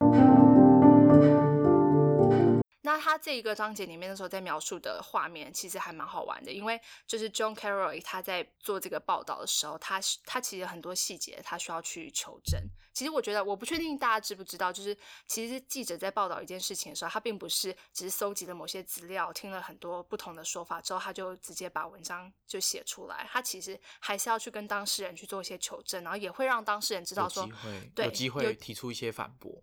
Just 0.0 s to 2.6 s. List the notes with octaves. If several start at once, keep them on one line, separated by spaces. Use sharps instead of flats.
A#2 D4
C4
A#2
D4
G3 C4
A#2 D4
D3 D4
D3
G3 F4
D3
A#2 G4
F4
A#2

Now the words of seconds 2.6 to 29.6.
那他这一个章节里面的时候，在描述的画面其实还蛮好玩的，因为就是 John Carroll 他在做这个报道的时候，他他其实很多细节他需要去求证。其实我觉得，我不确定大家知不知道，就是其实记者在报道一件事情的时候，他并不是只是搜集了某些资料，听了很多不同的说法之后，他就直接把文章就写出来。他其实还是要去跟当事人去做一些求证，然后也会让当事人知道说，对，有机会提出一些反驳。